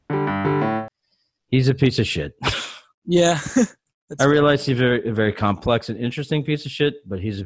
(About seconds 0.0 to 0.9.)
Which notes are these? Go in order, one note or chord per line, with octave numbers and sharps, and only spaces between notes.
D3 G3
G2
D3 G3
A2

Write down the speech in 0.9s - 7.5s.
He's a piece of shit. Yeah. i realize he's very, a very complex and interesting piece of shit but he's a